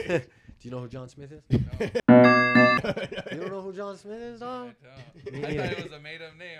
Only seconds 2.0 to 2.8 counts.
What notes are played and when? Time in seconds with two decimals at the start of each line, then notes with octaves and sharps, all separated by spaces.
2.08 B2
2.24 D6 G#6 C7
2.55 B2 A6 C7 E7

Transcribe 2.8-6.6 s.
You don't know who John Smith is, I dog? don't. I thought it was a made up name.